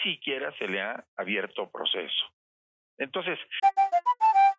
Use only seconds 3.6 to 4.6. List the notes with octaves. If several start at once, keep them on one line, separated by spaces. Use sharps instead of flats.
G5
G5
F5
B5
A5
G5